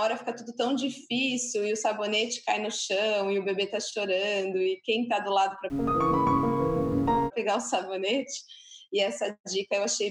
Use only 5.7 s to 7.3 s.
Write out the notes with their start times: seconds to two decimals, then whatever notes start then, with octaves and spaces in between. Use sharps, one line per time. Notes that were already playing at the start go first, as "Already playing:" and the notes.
Already playing: C#3
5.79 A#3
5.87 D#6
5.95 E3
6.00 C#6
6.11 C#3 B5
6.27 C#3 C#6
6.43 A#3
6.59 E3
6.76 C#3
6.91 C#3
7.07 A#3 A#5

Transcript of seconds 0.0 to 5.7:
hora fica tudo tão difícil e o sabonete cai no chão e o bebê tá chorando e quem tá do lado para